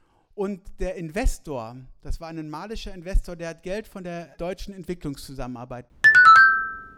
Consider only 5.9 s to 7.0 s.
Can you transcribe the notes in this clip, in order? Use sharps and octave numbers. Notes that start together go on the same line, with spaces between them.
A6
F#6
E6
G6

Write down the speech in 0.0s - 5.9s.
Und der Investor, das war ein malischer Investor, der hat Geld von der deutschen Entwicklungszusammenarbeit